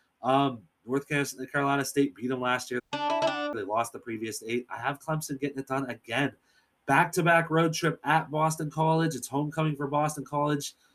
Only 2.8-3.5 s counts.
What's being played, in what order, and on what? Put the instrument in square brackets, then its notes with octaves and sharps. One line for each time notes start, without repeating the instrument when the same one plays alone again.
[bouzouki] D4 [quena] A5
[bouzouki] E4
E4
[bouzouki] D4 [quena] G5
[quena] F#5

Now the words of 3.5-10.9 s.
They lost the previous eight. I have Clemson getting it done again. Back to back road trip at Boston College. It's homecoming for Boston College.